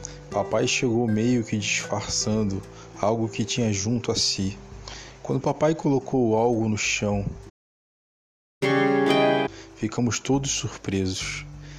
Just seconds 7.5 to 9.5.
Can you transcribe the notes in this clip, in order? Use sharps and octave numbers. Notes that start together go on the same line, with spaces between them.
C#3 G3 C6 C#6
E4 B4 D#5 G5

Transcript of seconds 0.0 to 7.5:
Papai chegou meio que disfarçando algo que tinha junto a si. Quando papai colocou algo no chão,